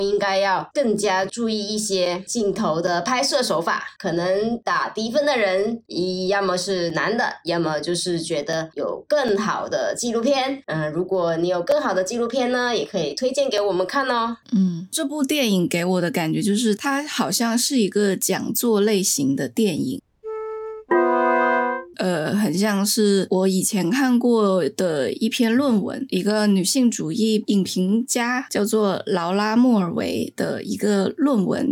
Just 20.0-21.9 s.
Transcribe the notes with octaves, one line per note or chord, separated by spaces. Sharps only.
A4
B3 F4 C5 E5 D#6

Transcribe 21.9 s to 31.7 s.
呃，很像是我以前看过的一篇论文，一个女性主义影评家叫做劳拉·莫尔维的一个论文。